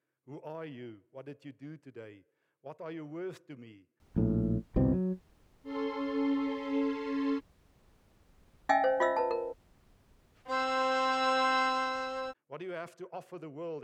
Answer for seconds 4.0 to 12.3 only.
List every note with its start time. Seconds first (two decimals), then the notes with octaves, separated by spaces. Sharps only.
4.16 A#1 A2
4.76 G1 C2 B2 C4
4.94 F#3
5.63 C#4 A4 C6
8.69 C#4 D#5 E5 G5 G#5 E6
8.84 C5
9.00 F4 C5 D#5 E5 E6
9.17 B4 A5
9.31 A#4
10.48 C4 C5 E6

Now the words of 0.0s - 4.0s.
Who are you? What did you do today? What are you worth to me?